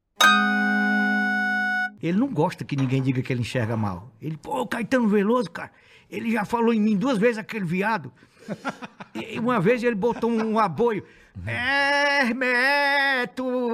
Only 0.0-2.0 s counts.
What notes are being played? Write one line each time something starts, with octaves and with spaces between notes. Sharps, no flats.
G#3 C4 F#5 D#6 G6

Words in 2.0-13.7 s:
Ele não gosta que ninguém diga que ele enxerga mal. Ele, pô, o Caetano Veloso, cara, ele já falou em mim duas vezes aquele viado. E uma vez ele botou um aboio. Hermeto,